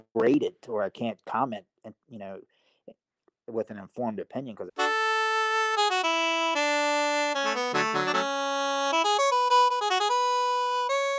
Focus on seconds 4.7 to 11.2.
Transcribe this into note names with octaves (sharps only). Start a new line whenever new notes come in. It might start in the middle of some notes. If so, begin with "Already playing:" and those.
D4 F#4 A4
G#4
F#4
E4
D4
C#4
A3
B3
D3 F#3 A3
D3 F#3
D4
F#3 A3 C#4
E4
G#4
C#5
B4
B4
B4
G#4
F#4
G#4
B4
C#5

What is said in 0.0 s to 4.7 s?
grade it or I can't comment and you know with an informed opinion because